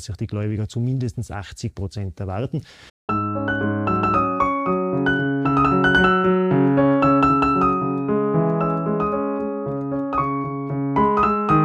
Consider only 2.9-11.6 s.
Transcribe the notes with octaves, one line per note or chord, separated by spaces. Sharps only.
G#2 E6
C#4
F#6
G#2
F#3 E6
E6
C#4 D#6
C#4 C#6
F#3 D#6
C#3
F#6
C#3
C#3 E6
D#6
E6
F#3
F#6
F#3 F#6
E6
F#3
C#3
C#4
C#3 E6
E6
C#3
E6
F#3
D#6
C#3
G#3
E3
C#4 E6
G#3
D#6
C#4
G#3
C#3
C#4
D#6
C#3 C#6
C#3
C#3
G#3 B5
D#6
G#3 E6
D#3 D#6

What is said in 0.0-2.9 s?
sich die Gläubiger zu mindestens 80 Prozent erwarten.